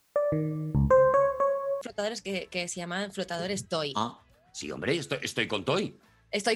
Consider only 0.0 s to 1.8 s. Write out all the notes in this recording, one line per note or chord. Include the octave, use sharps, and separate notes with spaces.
D5
D#3
C#2
C5
C#5
C#5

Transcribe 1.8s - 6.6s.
flotadores que, que se llamaban flotadores Toy. Ah, Sí, hombre, estoy, estoy con Toy. Estoy